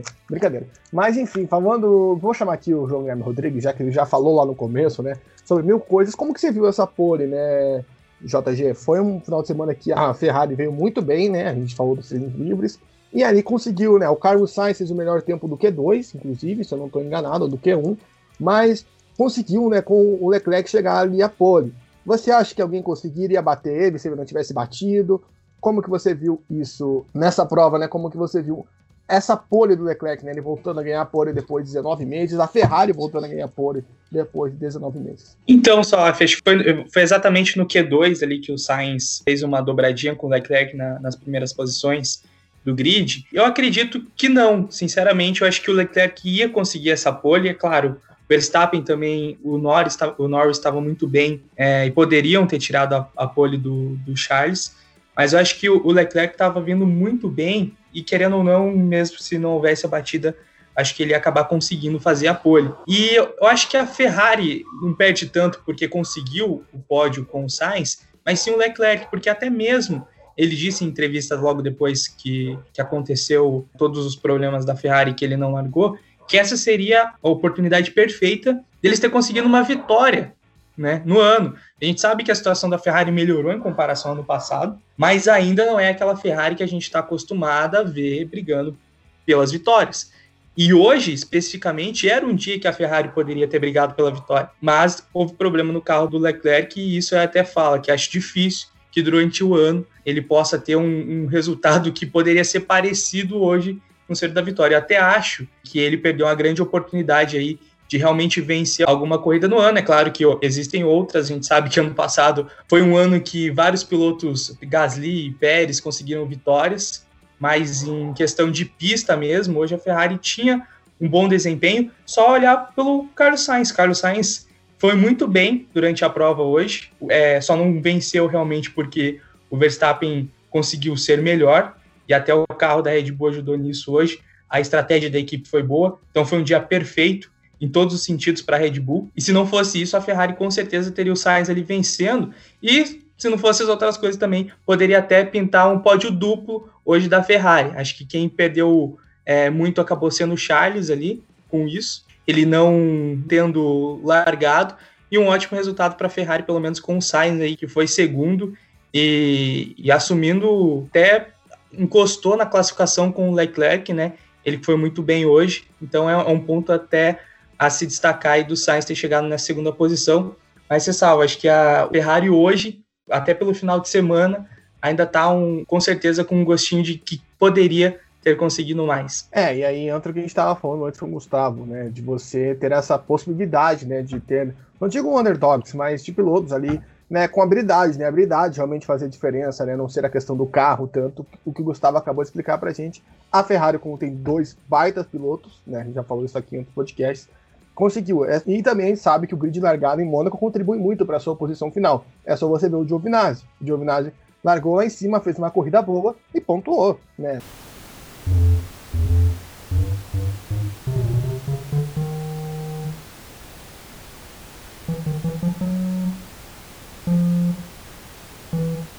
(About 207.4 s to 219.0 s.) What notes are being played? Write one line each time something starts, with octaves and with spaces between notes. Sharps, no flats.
F#2
F2
E2
F2
F#2
G2
G2
G#2
C3
B2
A#2
B2
C3
C#3
D3
D#3
E3
D#3
E3
F3
F#3
F3
E3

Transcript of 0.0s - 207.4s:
Brincadeira. Mas enfim, falando, vou chamar aqui o João Guilherme Rodrigues, já que ele já falou lá no começo, né? Sobre mil coisas. Como que você viu essa pole, né, JG? Foi um final de semana que a Ferrari veio muito bem, né? A gente falou dos treinos livres. E ali conseguiu, né? O Carlos Sainz fez o melhor tempo do Q2, inclusive, se eu não estou enganado, do Q1. Mas conseguiu, né, com o Leclerc chegar ali a pole. Você acha que alguém conseguiria bater ele se ele não tivesse batido? Como que você viu isso nessa prova, né? Como que você viu essa pole do Leclerc, né? Ele voltando a ganhar pole depois de 19 meses, a Ferrari voltando a ganhar pole depois de 19 meses. Então, só, foi, foi exatamente no Q2 ali que o Sainz fez uma dobradinha com o Leclerc na, nas primeiras posições do grid. Eu acredito que não, sinceramente, eu acho que o Leclerc ia conseguir essa pole, é claro. Verstappen também, o Norris, o Norris estava muito bem é, e poderiam ter tirado a, a pole do, do Charles, mas eu acho que o Leclerc estava vindo muito bem e querendo ou não, mesmo se não houvesse a batida, acho que ele ia acabar conseguindo fazer a pole. E eu acho que a Ferrari não perde tanto porque conseguiu o pódio com o Sainz, mas sim o Leclerc, porque até mesmo ele disse em entrevista logo depois que, que aconteceu todos os problemas da Ferrari que ele não largou, que essa seria a oportunidade perfeita deles ter conseguido uma vitória né, no ano. A gente sabe que a situação da Ferrari melhorou em comparação ao ano passado, mas ainda não é aquela Ferrari que a gente está acostumado a ver brigando pelas vitórias. E hoje, especificamente, era um dia que a Ferrari poderia ter brigado pela vitória, mas houve problema no carro do Leclerc e isso eu até fala que acho difícil que durante o ano ele possa ter um, um resultado que poderia ser parecido hoje com o ser da vitória. Eu até acho que ele perdeu uma grande oportunidade aí de realmente vencer alguma corrida no ano. É claro que existem outras, a gente sabe que ano passado foi um ano que vários pilotos, Gasly e Pérez, conseguiram vitórias, mas em questão de pista mesmo, hoje a Ferrari tinha um bom desempenho. Só olhar pelo Carlos Sainz. Carlos Sainz foi muito bem durante a prova hoje, é, só não venceu realmente porque o Verstappen conseguiu ser melhor e até o carro da Red Bull ajudou nisso hoje. A estratégia da equipe foi boa, então foi um dia perfeito em todos os sentidos para a Red Bull. E se não fosse isso, a Ferrari com certeza teria o Sainz ali vencendo. E se não fosse as outras coisas também, poderia até pintar um pódio duplo hoje da Ferrari. Acho que quem perdeu é, muito acabou sendo o Charles ali com isso. Ele não tendo largado. E um ótimo resultado para a Ferrari, pelo menos com o Sainz aí, que foi segundo e, e assumindo até encostou na classificação com o Leclerc, né? Ele foi muito bem hoje, então é um ponto até a se destacar aí do Sainz ter chegado na segunda posição. Mas você sabe, acho que a Ferrari hoje, até pelo final de semana, ainda está um, com certeza com um gostinho de que poderia ter conseguido mais. É, e aí entra o que a gente estava falando antes com o Gustavo, né? De você ter essa possibilidade, né? De ter, não digo underdogs, mas de pilotos ali né, com habilidade, né? Habilidade realmente fazer diferença, né? Não ser a questão do carro, tanto o que o Gustavo acabou de explicar pra gente. A Ferrari, como tem dois baitas pilotos, né? A gente já falou isso aqui em outros podcasts, conseguiu. É, e também sabe que o grid largado em Mônaco contribui muito para a sua posição final. É só você ver o Giovinazzi. O Giovinazzi largou lá em cima, fez uma corrida boa e pontuou, né?